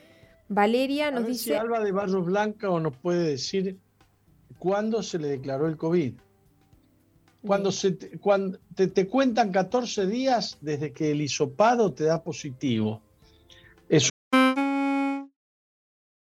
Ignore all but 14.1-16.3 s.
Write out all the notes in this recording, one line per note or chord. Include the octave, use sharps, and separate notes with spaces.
C4
C#4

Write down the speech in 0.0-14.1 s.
Valeria nos dice... Si Alba de Barros Blancos nos puede decir cuándo se le declaró el COVID. Cuando, se te, cuando te, cuentan 14 días desde que el hisopado te da positivo. Es